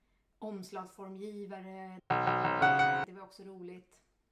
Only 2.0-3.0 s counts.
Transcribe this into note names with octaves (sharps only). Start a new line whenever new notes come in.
B1
B1
B1
C#3 F#5
F#5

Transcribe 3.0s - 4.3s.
Det var också roligt